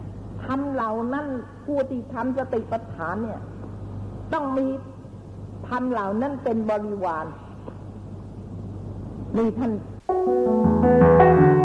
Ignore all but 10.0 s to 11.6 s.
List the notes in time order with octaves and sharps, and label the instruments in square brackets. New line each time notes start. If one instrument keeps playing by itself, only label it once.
[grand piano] F#4
B3
A3
E2
B3
E2
F#4
D3